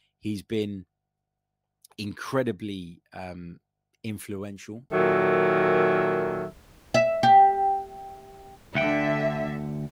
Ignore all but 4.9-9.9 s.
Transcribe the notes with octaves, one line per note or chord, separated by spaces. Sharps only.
A#2 D#3 F#3 A4 E5
E5
G4
D2 D3 E5 F#5 G5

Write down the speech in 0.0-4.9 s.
he's been incredibly um influential.